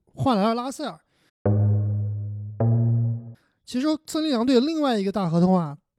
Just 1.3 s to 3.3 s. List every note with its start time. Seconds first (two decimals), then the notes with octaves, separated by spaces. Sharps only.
1.46 G#2
2.60 A#2